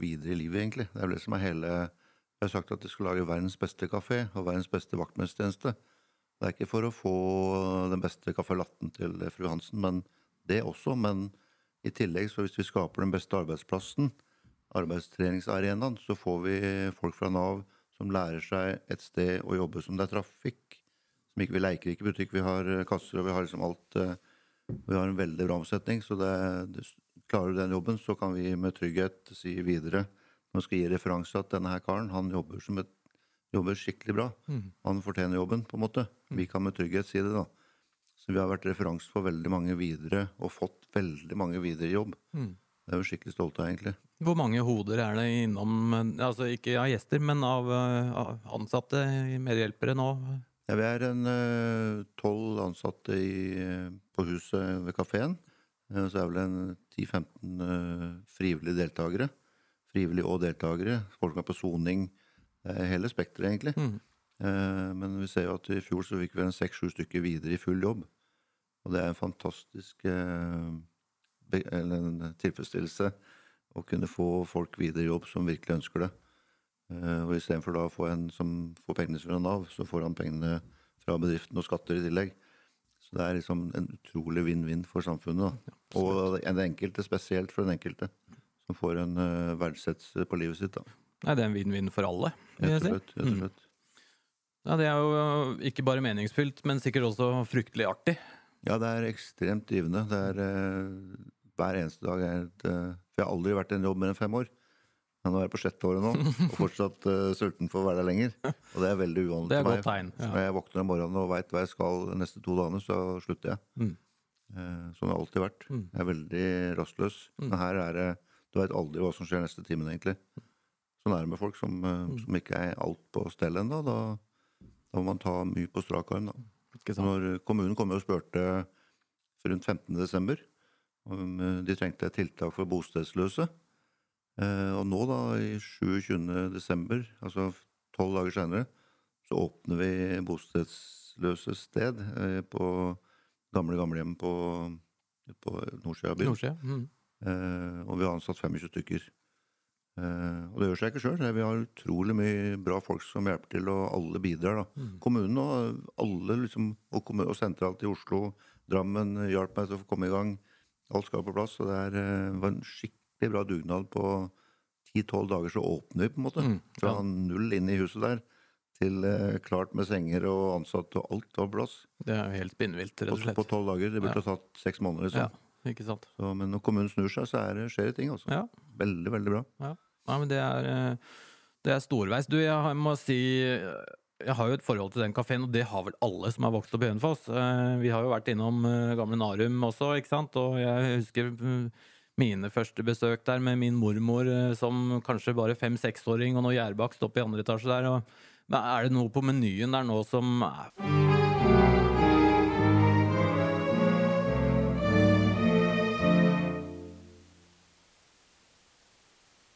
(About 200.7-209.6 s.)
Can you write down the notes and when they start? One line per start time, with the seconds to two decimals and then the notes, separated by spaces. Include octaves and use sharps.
200.81 G2 D3 G3 G4
201.09 G#4
201.37 C2 B2 F#3 A3 G4
201.96 G2 D#3 G3 G#4
202.52 G#2 D#3 G3 A4
202.81 A#4
203.09 G2 E3 G#3 C5
203.38 C#5
203.67 A#2 F3 G#3
204.23 C2 C3 F3 A3
204.80 G#2 D#3 F#3 A3 D5
205.37 A#2 F3 A3 D#5
205.95 F2 D3 F3 A3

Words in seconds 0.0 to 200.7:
videre i livet, egentlig. Det er vel det som er hele Jeg har sagt at de skal lage verdens beste kafé og verdens beste vaktmestertjeneste. Det er ikke for å få den beste caffè latten til fru Hansen, men det også. Men i tillegg, så hvis vi skaper den beste arbeidsplassen, arbeidstreningsarenaen, så får vi folk fra Nav som lærer seg et sted å jobbe som det er trafikk. Som ikke Vi leker ikke butikk, vi har kasser og vi har liksom alt eh, Vi har en veldig bra omsetning, så det, det, klarer du den jobben, så kan vi med trygghet si videre Man skal gi referanse at denne her karen han jobber, som et, jobber skikkelig bra. Han fortjener jobben, på en måte. Vi kan med trygghet si det, da. Så vi har vært referanse for veldig mange videre, og fått veldig mange videre i jobb. Det er vi skikkelig stolte av, egentlig. Hvor mange hoder er det innom, altså ikke av gjester, men av, av ansatte medhjelpere nå? Ja, vi er en eh, tolv ansatte i, på huset ved kafeen. Eh, Så er vel en 10-15 eh, frivillige deltakere. Frivillige og deltakere. Folk som er på soning. Det hele spekteret, egentlig. Eh, Men vi ser jo at i fjor så fikk vi en seks-sju stykker videre i full jobb. Og det er en fantastisk eh, eller en tilfredsstillelse å kunne få folk videre i jobb som virkelig ønsker det. Eh, Og istedenfor da å få en som får pengene fra Nav, så får han pengene fra bedriften og skatter i tillegg. Så det er liksom en utrolig vinn-vinn for samfunnet. Da. Og den enkelte, spesielt for den enkelte, som får en verdsettelse på livet sitt. da. Nei, det er en vinn-vinn for alle, vil jeg Rett og si. slett. Ja, det er jo ikke bare meningsfylt, men sikkert også fryktelig artig. Ja, det er ekstremt givende. Det er uh, Hver eneste dag er et uh, For jeg har aldri vært i en jobb mer enn fem år. Men nå er jeg på sjette året nå, og fortsatt uh, sulten for å være der lenger. Og det er veldig uvanlig for meg. godt tegn, ja. Når jeg våkner om morgenen og veit hva jeg skal de neste to dagene, så slutter jeg. Mm. Eh, Sånn har det alltid vært. Jeg er veldig rastløs. Mm. Men her er det Du veit aldri hva som skjer neste timen, egentlig. Sånn er det med folk som, Mm. som ikke er alt på stell ennå. Da, da må man ta mye på strak arm, da. Når kommunen kom og spurte rundt 15. desember om eh, de trengte et tiltak for bostedsløse. Eh, Og nå, da, i 27. desember, altså tolv dager senere, så åpner vi bostedsløse sted eh, på gamle gamlehjem på, på nordsida av byen. Nordsida. Mm. Og vi har ansatt 25 stykker. Eh, og det gjør seg ikke sjøl. Vi har utrolig mye bra folk som hjelper til, og alle bidrar. da. Kommunen og alle, liksom, og, kommun, og sentralt i Oslo, Drammen hjalp meg til å komme i gang. Alt skal på plass. og Det er, eh, var en skikkelig bra dugnad. På 10-12 dager så åpner vi, på en måte. Fra null inn i huset der til eh, klart med senger og ansatte, og alt var plass. Det er jo helt spinnvilt, rett og slett. på tolv dager. Det burde tatt seks måneder. Ja, liksom. ikke sant. Så, men når kommunen snur seg, så er det, skjer det ting. altså. Ja. Veldig, veldig bra. Ja, ja men det er, eh, det er storveis. Du, jeg må si jeg har jo et forhold til den kafeen, og det har vel alle som har vokst opp i Hønefoss. Eh, Vi har jo vært innom eh, gamle Narum også, ikke sant, og jeg husker mm, mine første besøk der med min mormor som kanskje bare fem-seksåring, og noe gjærbakst opp i andre etasje der. Og, er det noe på menyen der nå som